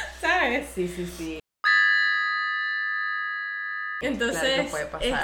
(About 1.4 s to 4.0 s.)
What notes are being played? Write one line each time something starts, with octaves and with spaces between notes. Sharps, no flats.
D#6 G#6 A6 B6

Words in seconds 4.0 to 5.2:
Entonces, claro puede pasar.